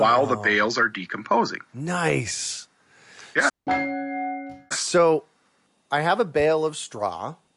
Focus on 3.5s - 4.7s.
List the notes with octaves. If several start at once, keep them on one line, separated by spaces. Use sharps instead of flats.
C#4 F#5 G#6 C7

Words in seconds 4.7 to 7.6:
So I have a bale of straw,